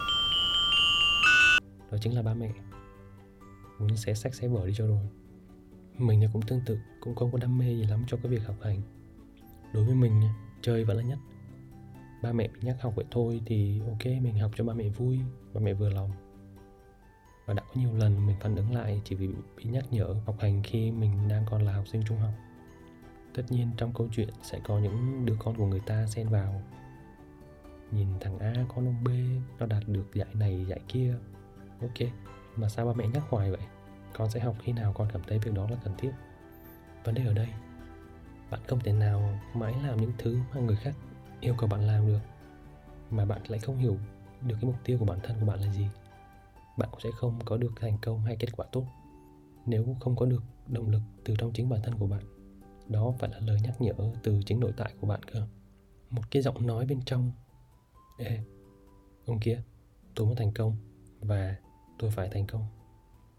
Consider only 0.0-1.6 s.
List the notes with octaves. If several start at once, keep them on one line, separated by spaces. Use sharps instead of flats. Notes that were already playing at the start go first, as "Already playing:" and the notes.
Already playing: D6 F6
G7
F#7
G7
F7
F#7
F7
D#6 F#6 E7
E7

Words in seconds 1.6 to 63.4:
đó chính là ba mẹ. Muốn xé sách xé vở đi cho rồi. Mình thì cũng tương tự, cũng không có đam mê gì lắm cho cái việc học hành. Đối với mình chơi vẫn là nhất ba mẹ mình nhắc học vậy thôi thì ok, mình học cho ba mẹ vui. Ba mẹ vừa lòng. Và đã có nhiều lần mình phản ứng lại chỉ vì bị nhắc nhở học hành khi mình đang còn là học sinh trung học. Tất nhiên trong câu chuyện sẽ có những đứa con của người ta xen vào. Nhìn thằng A con ông B nó đạt được giải này, giải kia. Ok, mà sao ba mẹ nhắc hoài vậy? Con sẽ học khi nào con cảm thấy việc đó là cần thiết? Vấn đề ở đây, bạn không thể nào mãi làm những thứ mà người khác yêu cầu bạn làm được mà bạn lại không hiểu được cái mục tiêu của bản thân của bạn là gì, bạn cũng sẽ không có được thành công hay kết quả tốt nếu không có được động lực từ trong chính bản thân của bạn. Đó phải là lời nhắc nhở từ chính nội tại của bạn cơ. Một cái giọng nói bên trong, ê, ông kia, tôi muốn thành công và tôi phải thành công.